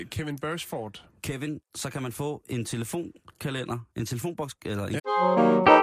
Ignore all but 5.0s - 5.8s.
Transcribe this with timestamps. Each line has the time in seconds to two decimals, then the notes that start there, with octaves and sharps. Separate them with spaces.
5.06 G#4 C5
5.20 F#3
5.37 D#3 G3 A#3
5.67 F3 A#3 D#4 G4 A4 B4 C#5